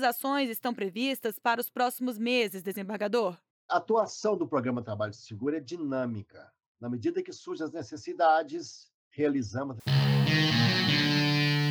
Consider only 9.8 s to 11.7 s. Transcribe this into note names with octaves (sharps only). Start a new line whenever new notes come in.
C#2
D#3
A#2
F#3
D3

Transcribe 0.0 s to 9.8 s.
ações estão previstas para os próximos meses, desembargador? A atuação do programa Trabalho Seguro é dinâmica. Na medida que surgem as necessidades, realizamos